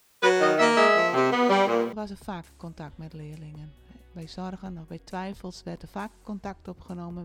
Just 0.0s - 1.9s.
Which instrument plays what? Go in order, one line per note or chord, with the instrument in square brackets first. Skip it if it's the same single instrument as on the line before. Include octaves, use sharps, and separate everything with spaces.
[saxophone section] F#3 B4
D#3 D#5
A#3 E5
G#3 E5
F3
C3
B3
G3
A#2